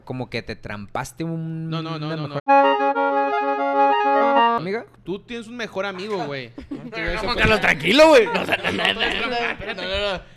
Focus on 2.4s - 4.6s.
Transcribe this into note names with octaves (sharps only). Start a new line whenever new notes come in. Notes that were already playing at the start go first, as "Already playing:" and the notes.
C#4 G#5
G#4 A#5
C#4 G#5
C#4 A#4
G#4 G#5
G#4
F5
G#5
C#4
G#5
C#4 F5
G#4 G#5
G#4 A#5
G#5
C#4
D#5
A#3 F5
A#3 A#5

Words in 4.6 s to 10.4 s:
amiga? Tú tienes un mejor amigo, güey. Carlos, tranquilo, güey. No, no, no, no,